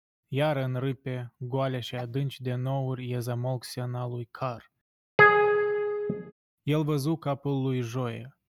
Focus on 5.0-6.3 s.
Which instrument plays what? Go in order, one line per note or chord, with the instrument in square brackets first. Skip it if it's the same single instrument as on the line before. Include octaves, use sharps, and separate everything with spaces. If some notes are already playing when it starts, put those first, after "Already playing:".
[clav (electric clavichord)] G#4